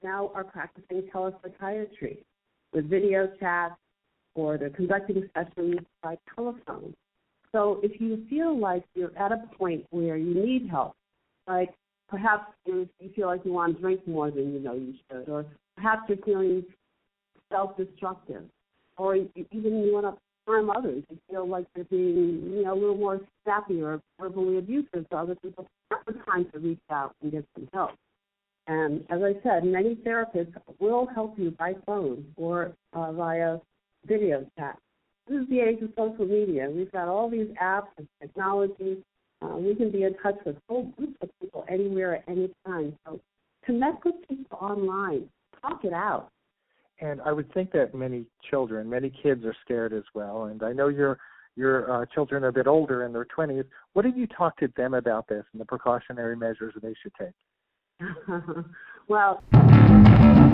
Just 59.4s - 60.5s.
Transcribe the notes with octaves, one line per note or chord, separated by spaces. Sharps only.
B2 D3 D#3
A2 D3
G#1 G#2 G#3
A#1 G#2
D3 G#3 A3
C2 C#3 A#3 D4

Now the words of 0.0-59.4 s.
now are practicing telepsychiatry with video chat or they're conducting sessions by telephone. So if you feel like you're at a point where you need help, like perhaps you feel like you want to drink more than you know you should, or perhaps you're feeling self-destructive, or even you want to harm others, you feel like you're being, you know, a little more snappy or verbally abusive to other people, that's the time to reach out and get some help. And as I said, many therapists will help you by phone or uh, via video chat. This is the age of social media. We've got all these apps and technology. Uh, we can be in touch with whole groups of people anywhere at any time. So connect with people online. Talk it out. And I would think that many children, many kids are scared as well. And I know your your uh, children are a bit older in their 20s. What have you talked to them about this and the precautionary measures they should take? well,